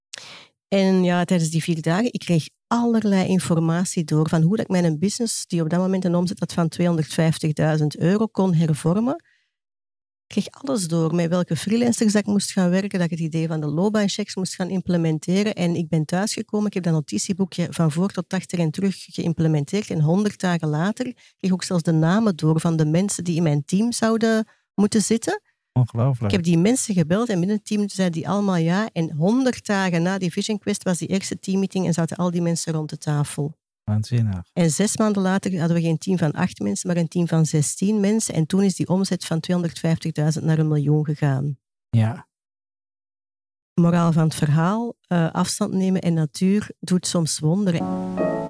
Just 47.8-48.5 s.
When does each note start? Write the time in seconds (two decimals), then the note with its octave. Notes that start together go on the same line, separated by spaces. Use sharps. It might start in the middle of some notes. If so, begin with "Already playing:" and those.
Already playing: A2 F#3 C#4
48.17 E3 A3 C#4 D#5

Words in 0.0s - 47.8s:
En ja, tijdens die vier dagen, ik kreeg allerlei informatie door van hoe dat ik mijn business, die op dat moment een omzet had van 250.000 euro, kon hervormen. Ik kreeg alles door, met welke freelancers ik moest gaan werken, dat ik het idee van de loopbaanchecks moest gaan implementeren. En ik ben thuisgekomen, ik heb dat notitieboekje van voor tot achter en terug geïmplementeerd. En honderd dagen later kreeg ik ook zelfs de namen door van de mensen die in mijn team zouden moeten zitten. Ongelooflijk. Ik heb die mensen gebeld en binnen het team zeiden die allemaal ja. En honderd dagen na die Vision Quest was die eerste teammeeting en zaten al die mensen rond de tafel. Waanzinnig. En zes maanden later hadden we geen team van acht mensen, maar een team van zestien mensen. En toen is die omzet van 250.000 naar een miljoen gegaan. Ja. Moraal van het verhaal, uh, afstand nemen en natuur doet soms wonderen.